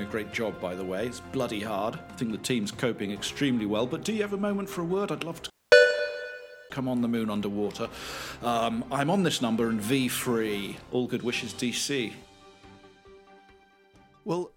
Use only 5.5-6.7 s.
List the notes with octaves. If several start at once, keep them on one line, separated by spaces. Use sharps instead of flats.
B4 D5 F#6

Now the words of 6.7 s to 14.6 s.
come on the Moon Underwater. Um, I'm on this number and V free. All good wishes, DC. Well,